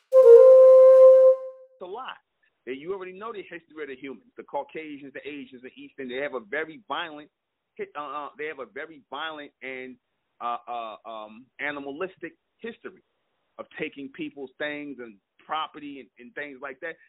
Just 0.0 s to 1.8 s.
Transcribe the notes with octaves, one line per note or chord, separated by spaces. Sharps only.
C5
A#4
C5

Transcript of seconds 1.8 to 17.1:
a lie. That you already know the history of the humans, the Caucasians, the Asians, the Eastern. They have a very violent, uh, uh, they have a very violent and uh, uh, um, animalistic history of taking people's things and property and, and things like that.